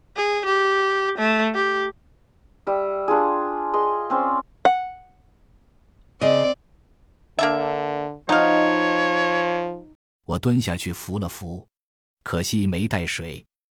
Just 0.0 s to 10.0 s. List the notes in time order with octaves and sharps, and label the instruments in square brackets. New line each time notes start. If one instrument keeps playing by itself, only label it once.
[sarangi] G#4
G4
A3
G4
[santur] G3 E5
D4 F4 G#4
G#4 D#5 C6
C4 C#4 C5 D5
[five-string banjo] F#5
[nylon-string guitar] C#3 D#5 [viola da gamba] C4 D5
[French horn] D3 [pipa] A#3 D4 E5
[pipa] B2 F5 [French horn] F3 [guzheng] D#4 [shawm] C#5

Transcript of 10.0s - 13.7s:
我蹲下去扶了扶，可惜没带水。